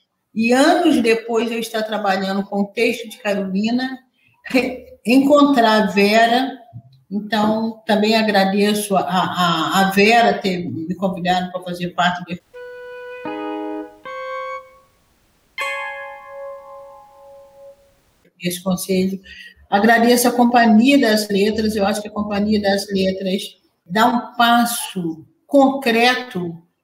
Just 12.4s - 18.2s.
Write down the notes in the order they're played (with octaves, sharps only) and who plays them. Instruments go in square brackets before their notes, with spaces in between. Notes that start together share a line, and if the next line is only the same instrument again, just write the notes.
[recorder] B4
[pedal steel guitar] D#4 G#4
[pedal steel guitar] C5 [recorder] C#6
[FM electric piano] C#5 G#5 A5 C6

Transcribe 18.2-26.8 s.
desse conselho. Agradeço a Companhia das Letras, eu acho que a Companhia das Letras dá um passo concreto